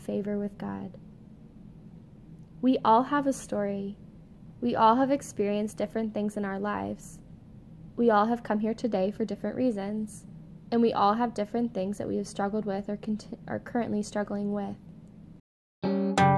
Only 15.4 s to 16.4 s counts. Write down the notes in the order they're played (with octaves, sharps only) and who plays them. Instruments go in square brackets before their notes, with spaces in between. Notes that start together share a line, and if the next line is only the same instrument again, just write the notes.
[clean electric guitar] G3 C#4
[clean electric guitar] F#2 C#3 [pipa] G3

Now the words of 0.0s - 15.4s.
favor with God. We all have a story. We all have experienced different things in our lives. We all have come here today for different reasons, and we all have different things that we have struggled with or are currently struggling with.